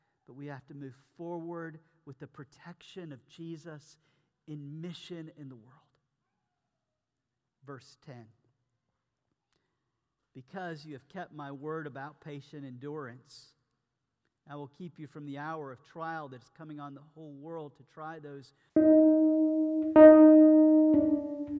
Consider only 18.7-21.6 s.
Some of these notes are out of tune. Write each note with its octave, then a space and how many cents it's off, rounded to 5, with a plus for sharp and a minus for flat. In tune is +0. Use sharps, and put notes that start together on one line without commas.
D#4 +10
D#4 -5
D4 -15